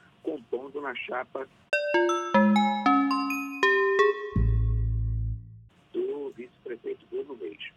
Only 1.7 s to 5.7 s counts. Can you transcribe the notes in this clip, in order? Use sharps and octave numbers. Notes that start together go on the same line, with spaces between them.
D5
F4
E6
G#3
G#5
C#4
C6
D#7
G4
G#4
A1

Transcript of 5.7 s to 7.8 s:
do vice-prefeito Bruno Reis.